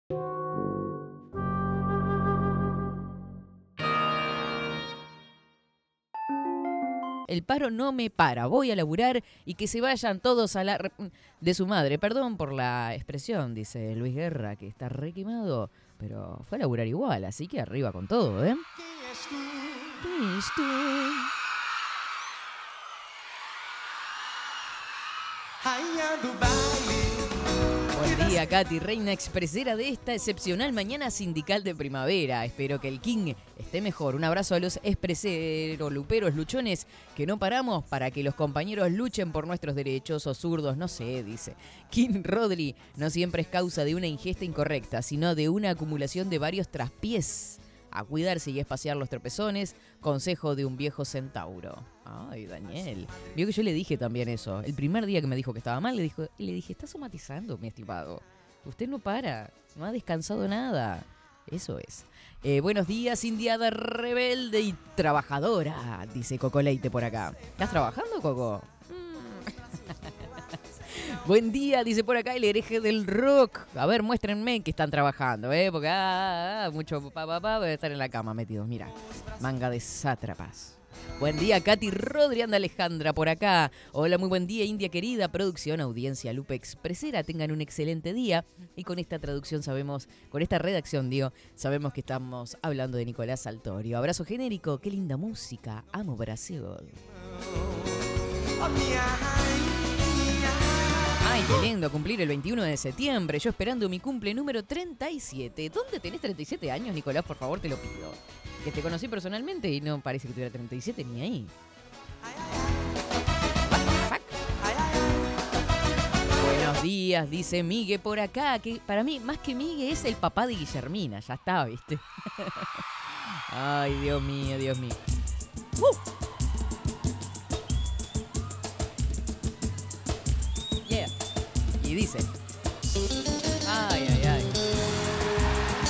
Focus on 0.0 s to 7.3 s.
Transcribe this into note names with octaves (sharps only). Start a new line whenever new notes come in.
D#3 F#4 C5
G1
F#1 G4
C2 D#3 A#3 A#4 D#5 D#6
A5
C#4
F4
F5
C4
C6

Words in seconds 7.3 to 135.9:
El paro no me para. Voy a laburar y que se vayan todos a la. re- de su madre. Perdón por la expresión, dice Luis Guerra, que está re quemado. Pero fue a laburar igual, así que arriba con todo, ¿eh? ¿Quién es baile. Buen día, Katy, reina expresera de esta excepcional mañana sindical de primavera. Espero que el King esté mejor. Un abrazo a los expreseros, luperos, luchones, que no paramos para que los compañeros luchen por nuestros derechos o zurdos, no sé, dice. King Rodri no siempre es causa de una ingesta incorrecta, sino de una acumulación de varios traspiés. A cuidarse y espaciar los tropezones, consejo de un viejo centauro. Ay, Daniel. Vio que yo le dije también eso. El primer día que me dijo que estaba mal, le, dijo, le dije, está somatizando, mi estimado. Usted no para, no ha descansado nada. Eso es. Eh, buenos días, indiada rebelde y trabajadora, dice Coco Leite por acá. ¿Estás trabajando, Coco? Mm. Buen día, dice por acá el hereje del rock. A ver, muéstrenme que están trabajando, ¿eh? Porque ah, ah, mucho papá, papá, voy a estar en la cama metidos. Mira, manga de sátrapas. Buen día, Katy Rodrianda Alejandra por acá. Hola, muy buen día, India querida. Producción, audiencia, Lupe Expresera. Tengan un excelente día. Y con esta traducción sabemos, con esta redacción, digo, sabemos que estamos hablando de Nicolás Saltorio. Abrazo genérico, qué linda música. Amo Brasil. Ay, qué lindo cumplir el 21 de septiembre. Yo esperando mi cumple número 37. ¿Dónde tenés 37 años, Nicolás? Por favor, te lo pido. Que te conocí personalmente y no parece que tuviera 37 ni ahí. Buenos días, dice Migue por acá. Que para mí, más que Migue, es el papá de Guillermina. Ya está, ¿viste? Ay, Dios mío, Dios mío. ¡Uh! Y dice. Ay, ay, ay.